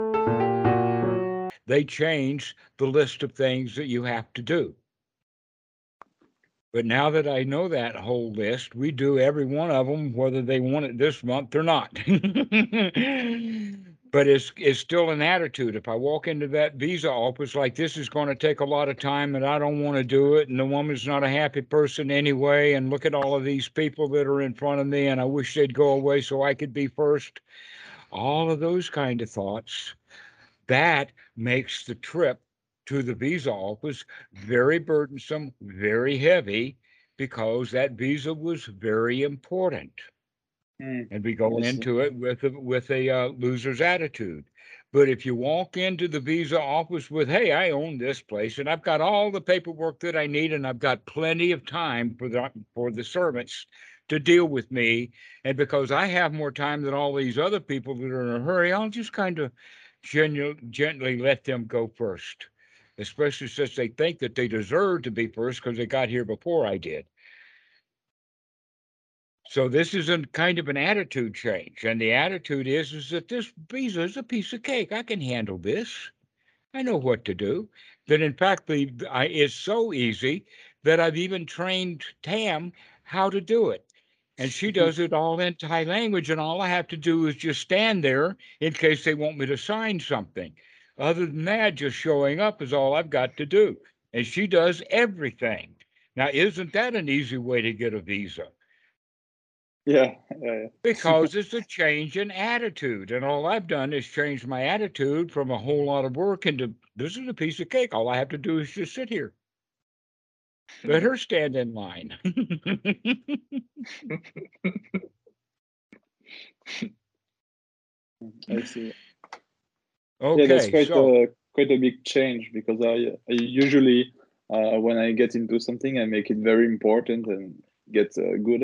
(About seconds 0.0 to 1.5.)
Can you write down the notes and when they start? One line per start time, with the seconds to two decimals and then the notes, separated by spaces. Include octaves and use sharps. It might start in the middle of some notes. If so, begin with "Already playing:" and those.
Already playing: A3
0.14 A4
0.27 A#2
0.40 G4
0.64 A#2 F#4
1.02 F#3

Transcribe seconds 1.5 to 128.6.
they change the list of things that you have to do. But now that I know that whole list, we do every one of them, whether they want it this month or not. but it's it's still an attitude. If I walk into that visa office like this is going to take a lot of time and I don't want to do it, and the woman's not a happy person anyway, and look at all of these people that are in front of me, and I wish they'd go away so I could be first. All of those kind of thoughts, that makes the trip to the visa office very burdensome, very heavy, because that visa was very important Mm. and we go into it with a, with a uh, loser's attitude. But if you walk into the visa office with, "Hey, I own this place and I've got all the paperwork that I need and I've got plenty of time for the for the servants to deal with me, and because I have more time than all these other people that are in a hurry, I'll just kind of genu- gently let them go first, especially since they think that they deserve to be first because they got here before I did." So this is a kind of an attitude change, and the attitude is is that this visa is a piece of cake. I can handle this. I know what to do. That in fact, the I, it's so easy that I've even trained Tam how to do it, and she mm-hmm. does it all in Thai language, and all I have to do is just stand there in case they want me to sign something. Other than that, just showing up is all I've got to do, and she does everything. Now, isn't that an easy way to get a visa? Yeah, yeah, yeah. because it's a change in attitude. And all I've done is change my attitude from a whole lot of work into this is a piece of cake. All I have to do is just sit here. Let her stand in line. I see. okay. yeah, that's quite so, a quite a big change because I, I usually uh, when I get into something, I make it very important and get uh, good